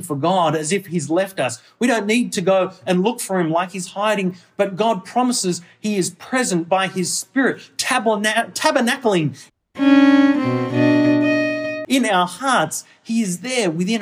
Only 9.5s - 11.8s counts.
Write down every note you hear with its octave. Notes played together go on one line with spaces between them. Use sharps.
C#4 D4
B2 C4
B2 D4 D#5
D#5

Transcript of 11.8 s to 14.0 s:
in our hearts. He is there within